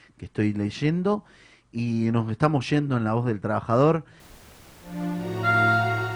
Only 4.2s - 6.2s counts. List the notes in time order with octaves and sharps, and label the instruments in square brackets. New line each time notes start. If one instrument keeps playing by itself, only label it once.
[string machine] F3 D4
A2 F#4 A#5
[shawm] F5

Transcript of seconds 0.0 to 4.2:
que estoy leyendo y nos estamos yendo en la voz del trabajador,